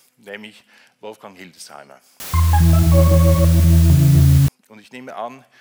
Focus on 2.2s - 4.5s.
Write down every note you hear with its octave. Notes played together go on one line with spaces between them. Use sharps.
E2 C6
G#5
E3
E5
E2
C#5
E3
E2
E3
C#3
E2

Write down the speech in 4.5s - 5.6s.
Und ich nehme an,